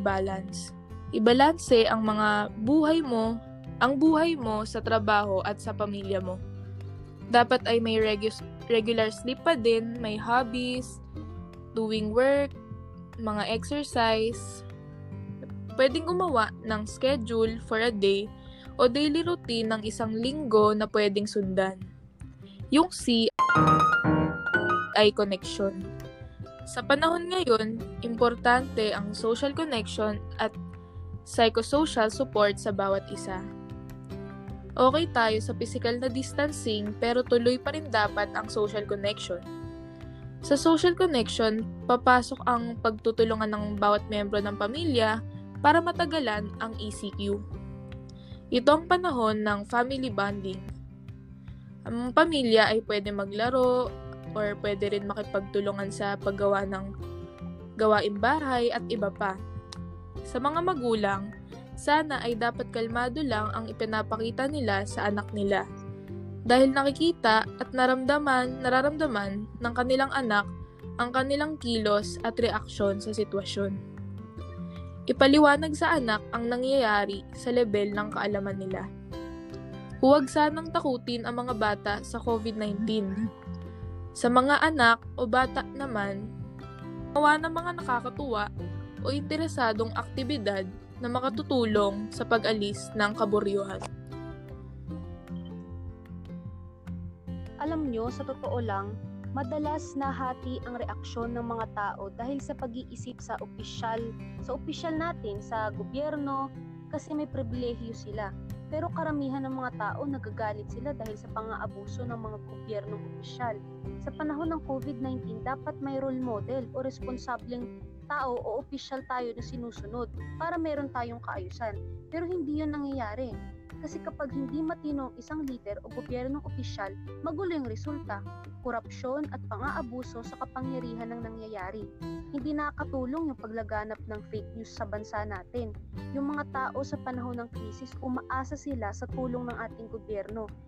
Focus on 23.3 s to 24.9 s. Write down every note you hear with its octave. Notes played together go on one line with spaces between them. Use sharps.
C6
F6
F1 D#2 D#3 D#6
D#6
D#6
F6
F1 D#2 D#3
F6
A#1 G#2 F3 F#6
D#6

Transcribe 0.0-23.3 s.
balance. Ibalanse ang mga buhay mo, ang buhay mo sa trabaho at sa pamilya mo. Dapat ay may regu- regular sleep pa din, may hobbies, doing work, mga exercise. Pwedeng gumawa ng schedule for a day o daily routine ng isang linggo na pwedeng sundan. Yung C